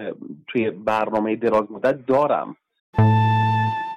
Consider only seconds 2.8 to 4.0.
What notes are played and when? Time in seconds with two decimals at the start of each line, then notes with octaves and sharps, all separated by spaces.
2.98 A2 A5